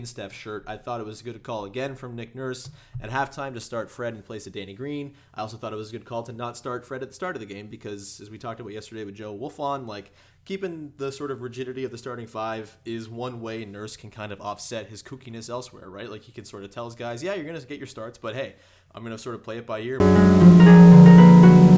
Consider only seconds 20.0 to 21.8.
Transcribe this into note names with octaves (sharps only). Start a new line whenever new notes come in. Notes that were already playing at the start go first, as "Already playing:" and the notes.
Already playing: F#2 D4 F#4 G#4
G#3
F3
A#4
D4 G#4
D3
A#4
A#3 B4
F#3 F#4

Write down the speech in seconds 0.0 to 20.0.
Steph's shirt. I thought it was a good call again from Nick Nurse at halftime to start Fred in place of Danny Green. I also thought it was a good call to not start Fred at the start of the game because, as we talked about yesterday with Joe Wolfond, like keeping the sort of rigidity of the starting five is one way Nurse can kind of offset his kookiness elsewhere, right? Like he can sort of tell his guys, yeah, you're going to get your starts, but hey, I'm going to sort of play it by ear.